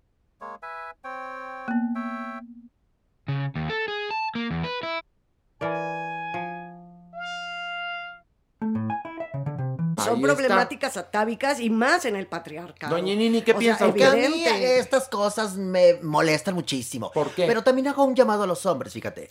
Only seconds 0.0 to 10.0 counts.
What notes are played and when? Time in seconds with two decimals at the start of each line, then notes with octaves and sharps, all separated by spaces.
0.41 G#3 A#3 C#5
0.62 B4 E5 G#5
1.04 C4 C#5 G5
1.68 A#3 B3
1.95 C#5 E5 G5
3.28 C#3
3.55 D#2
3.70 A4
3.88 G#4
4.11 A5
4.35 A#3
4.51 E2
4.64 B4
4.83 E4
5.61 E3 A#4 D5 G#5
6.34 F3
7.14 F5
8.62 A3
8.75 A2
8.90 G#5
9.05 E4
9.20 E5
9.34 C#3
9.46 D3
9.58 C3
9.79 E3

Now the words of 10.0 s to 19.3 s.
Ah, Son problemáticas atávicas y más en el patriarcado. Doña Nini, ¿qué O sea, piensa Porque a mí estas cosas me molestan muchísimo. ¿Por qué? Pero también hago un llamado a los hombres, fíjate.